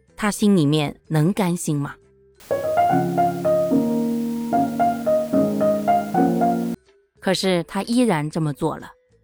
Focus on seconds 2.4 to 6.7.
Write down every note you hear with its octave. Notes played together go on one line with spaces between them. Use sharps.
C#5
D#5
F5
C#3 F3 C4 F#5
F5
D#5
D#3 A#3 C#4
D#3 A#3 C#4 F5
F5
D#5
D#3 G#3 C#4 D#5
D#5
F5
F3 A#3 C#4 F#5
F5